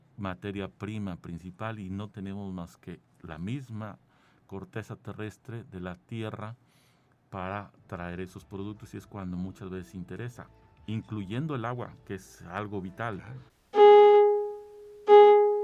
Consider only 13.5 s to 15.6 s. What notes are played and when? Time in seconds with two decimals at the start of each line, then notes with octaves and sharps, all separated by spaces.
13.75 G#4
15.08 G#4